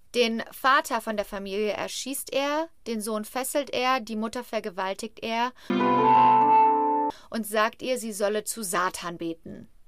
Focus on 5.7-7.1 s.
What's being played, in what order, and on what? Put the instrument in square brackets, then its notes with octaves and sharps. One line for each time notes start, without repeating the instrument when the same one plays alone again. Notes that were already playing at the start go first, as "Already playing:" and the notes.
Already playing: [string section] C3 G3 B3 F4
[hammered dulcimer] B4
A4
C4
D4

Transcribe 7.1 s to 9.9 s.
und sagt ihr, sie solle zu Satan beten.